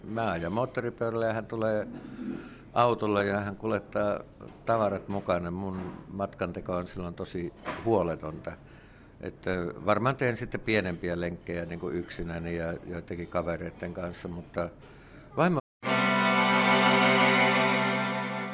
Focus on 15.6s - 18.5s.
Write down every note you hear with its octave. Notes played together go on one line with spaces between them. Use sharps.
C3 G3 A3 B3